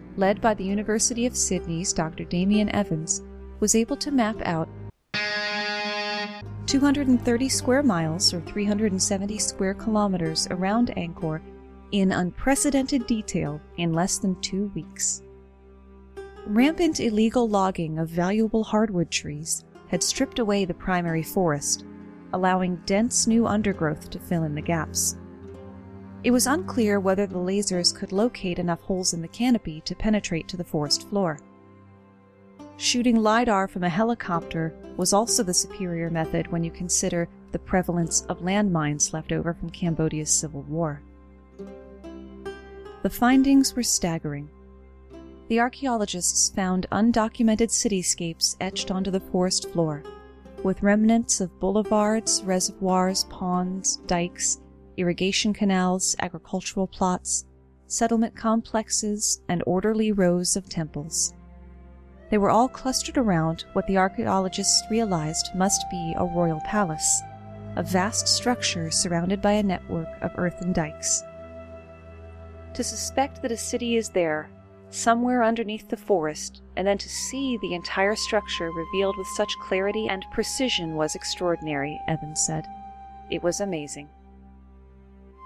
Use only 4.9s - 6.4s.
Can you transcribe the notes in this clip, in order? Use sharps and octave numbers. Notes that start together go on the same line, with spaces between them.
G#3